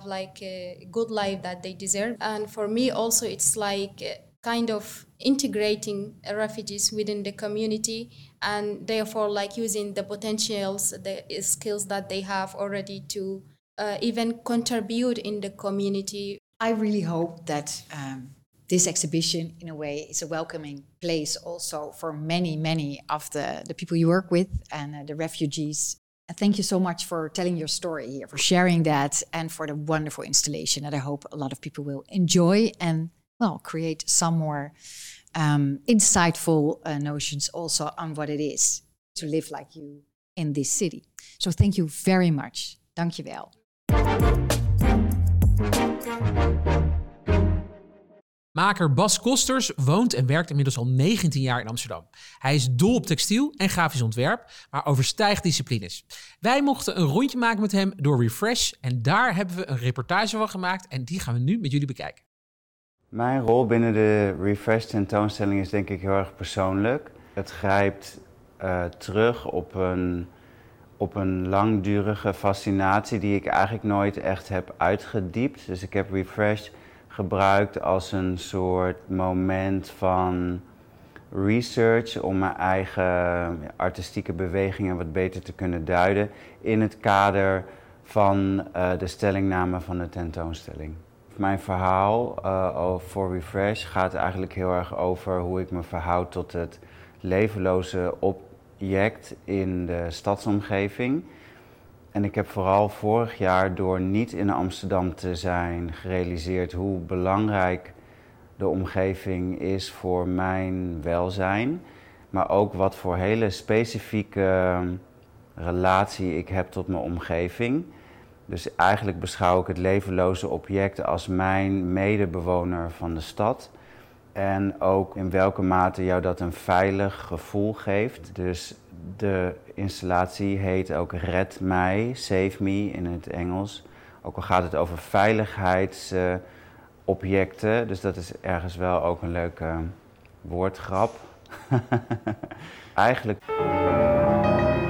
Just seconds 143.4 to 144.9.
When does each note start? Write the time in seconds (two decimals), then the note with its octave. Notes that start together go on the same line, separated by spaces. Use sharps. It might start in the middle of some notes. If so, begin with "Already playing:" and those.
143.49 A4
143.58 F#2 D3 F3 G#4
143.73 A4
143.87 D2 C3 F3 D5
144.15 G#2 E3
144.44 D2 C3 F3 D#5
144.59 D#5
144.72 F3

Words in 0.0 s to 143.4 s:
like a good life that they deserve and for me also it's like uh, kind of integrating refugees within the community and therefore like using the potentials the skills that they have already to uh, even contribute in the community I really hope that um, this exhibition, in a way, is a welcoming place also for many, many of the, the people you work with and uh, the refugees. And thank you so much for telling your story here, for sharing that, and for the wonderful installation that I hope a lot of people will enjoy and, well, create some more um, insightful uh, notions also on what it is to live like you in this city. So thank you very much. Dankjewel. Maker Bas Kosters woont en werkt inmiddels al 19 jaar in Amsterdam. Hij is dol op textiel en grafisch ontwerp, maar overstijgt disciplines. Wij mochten een rondje maken met hem door Refresh en daar hebben we een reportage van gemaakt en die gaan we nu met jullie bekijken. Mijn rol binnen de Refresh tentoonstelling is denk ik heel erg persoonlijk. Het grijpt eh, terug op een, op een langdurige fascinatie die ik eigenlijk nooit echt heb uitgediept. Dus ik heb Refresh gebruikt als een soort moment van research om mijn eigen artistieke bewegingen wat beter te kunnen duiden in het kader van eh, de stellingname van de tentoonstelling. Mijn verhaal eh, voor Refresh gaat eigenlijk heel erg over hoe ik me verhoud tot het levenloze object in de stadsomgeving. En ik heb vooral vorig jaar door niet in Amsterdam te zijn gerealiseerd hoe belangrijk de omgeving is voor mijn welzijn. Maar ook wat voor hele specifieke relatie ik heb tot mijn omgeving. Dus eigenlijk beschouw ik het levenloze object als mijn medebewoner van de stad. En ook in welke mate jou dat een veilig gevoel geeft. Dus de installatie heet ook Red mij, Save Me in het Engels. Ook al gaat het over veiligheidsobjecten. dus dat is ergens wel ook een leuke woordgrap. Eigenlijk